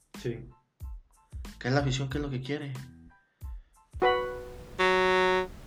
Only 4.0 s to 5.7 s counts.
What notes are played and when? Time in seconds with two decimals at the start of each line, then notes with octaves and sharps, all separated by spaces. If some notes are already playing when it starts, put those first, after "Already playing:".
4.02 F#4 B4 B5
4.80 F#3